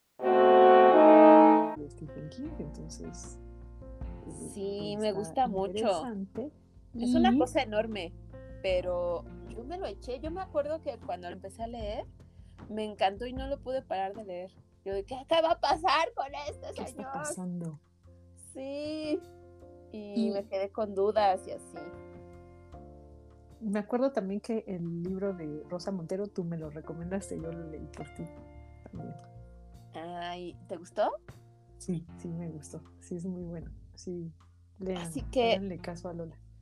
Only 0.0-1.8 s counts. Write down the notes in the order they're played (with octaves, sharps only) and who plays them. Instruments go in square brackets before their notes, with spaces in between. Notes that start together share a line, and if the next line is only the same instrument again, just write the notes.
[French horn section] B2 A3 C4 F#4
E3 A3 D#4